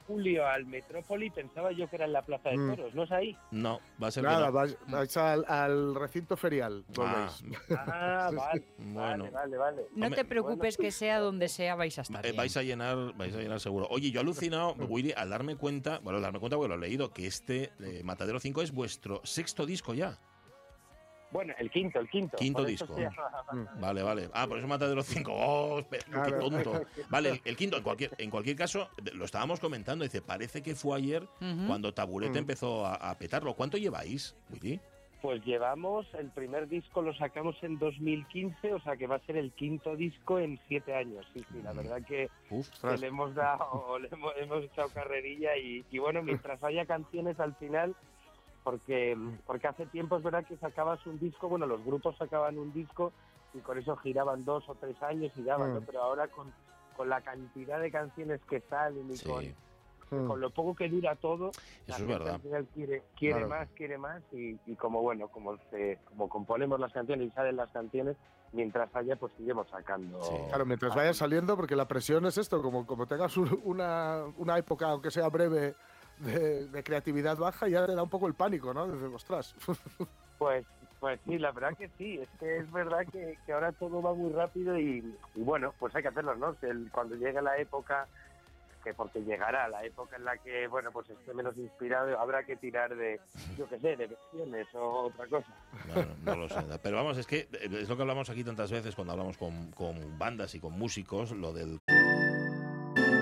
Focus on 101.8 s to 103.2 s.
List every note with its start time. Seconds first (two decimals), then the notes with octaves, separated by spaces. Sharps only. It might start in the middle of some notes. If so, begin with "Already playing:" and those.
101.88 D3 F3 B3 D4 A6
102.96 B2 A3 C4 A6